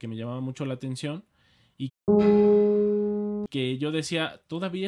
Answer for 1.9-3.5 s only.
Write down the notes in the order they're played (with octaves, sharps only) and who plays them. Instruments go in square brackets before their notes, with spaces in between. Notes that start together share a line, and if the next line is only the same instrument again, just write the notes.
[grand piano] G#3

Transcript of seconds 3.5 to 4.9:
que yo decía, todavía